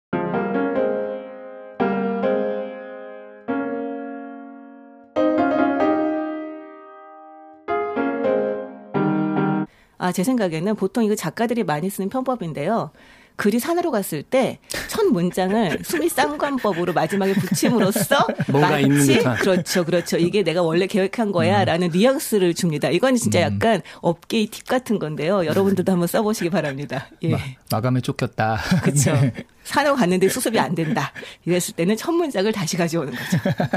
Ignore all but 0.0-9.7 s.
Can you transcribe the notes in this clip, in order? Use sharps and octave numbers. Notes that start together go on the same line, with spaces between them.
F3 G#3
G3 A#3
A#3 C#4
G#3 C4
G3 A#3
G#3 C4
A#3 C#4
C4 D#4
C#4 F4
D#4
C#4 F4
D#4 G4
F4 G#4
A#3 C#4
G#3 C4
D#3 G3
D#3 G3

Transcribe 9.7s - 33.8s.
아, 제 생각에는 보통 이거 작가들이 많이 쓰는 편법인데요. 글이 산으로 갔을 때 첫 문장을 수미 쌍관법으로 마지막에 붙임으로써 뭔가 마치 있는 듯한. 그렇죠, 그렇죠. 이게 내가 원래 계획한 거야라는 뉘앙스를 줍니다. 이건 진짜 약간 업계의 팁 같은 건데요. 여러분들도 한번 써보시기 바랍니다. 예, 마, 마감에 쫓겼다. 그렇죠. 네. 산으로 갔는데 수습이 안 된다. 이랬을 때는 첫 문장을 다시 가져오는 거죠.